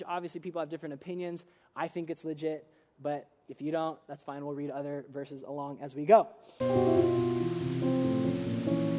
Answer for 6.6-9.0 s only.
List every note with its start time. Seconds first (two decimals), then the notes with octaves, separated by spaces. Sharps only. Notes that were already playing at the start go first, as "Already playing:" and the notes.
Already playing: B2 C5
6.69 G4
6.75 B2 F#4
6.87 E4
6.96 B2 F4
7.17 B2
7.39 E3
7.60 C3
7.82 F3 C4
8.03 A2
8.24 F3 C#4
8.46 A#2
8.67 E3 C#4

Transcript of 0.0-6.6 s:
Obviously, people have different opinions. I think it's legit, but if you don't, that's fine. We'll read other verses along as we go.